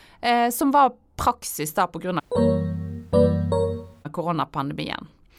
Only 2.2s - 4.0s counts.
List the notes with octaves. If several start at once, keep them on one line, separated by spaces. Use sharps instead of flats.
B4
F#2 E3 G3 A#3 A#4 C#5
F#2 E3 G3 A#3 B4 D5
A#4 C#5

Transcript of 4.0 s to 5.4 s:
koronapandemien.